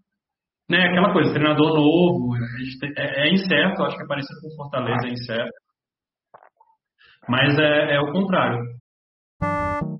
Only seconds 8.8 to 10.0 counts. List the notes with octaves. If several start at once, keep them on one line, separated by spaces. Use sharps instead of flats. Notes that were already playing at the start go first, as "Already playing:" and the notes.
G2 E3 F#3 D4
G1 E2 G2
D#3 F#3 A3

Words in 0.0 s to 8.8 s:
né, aquela coisa, treinador novo, é, é, incerto, acho que é parecido com o Fortaleza, é incerto. Mas é, é o contrário.